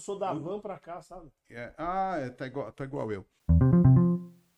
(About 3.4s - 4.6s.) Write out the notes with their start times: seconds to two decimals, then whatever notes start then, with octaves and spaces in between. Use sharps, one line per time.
3.49 E2
3.61 C3
3.73 F3
3.85 C3
3.96 F3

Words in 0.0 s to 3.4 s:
eu sou da van pra cá, sabe? É, ah, é, tá, igual, tá igual eu.